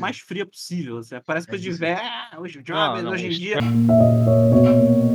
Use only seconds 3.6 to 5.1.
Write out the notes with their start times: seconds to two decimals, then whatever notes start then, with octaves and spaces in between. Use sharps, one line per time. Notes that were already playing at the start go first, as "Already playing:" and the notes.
Already playing: A#2
3.74 A#3
3.89 E5
4.00 A#2 D#5
4.26 A#3 C#5
4.52 B2 C#5
4.79 A#3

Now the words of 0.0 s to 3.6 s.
mais fria possível. Assim, parece É coisa de impossível. velho, ah, os jovens não, hoje em dia.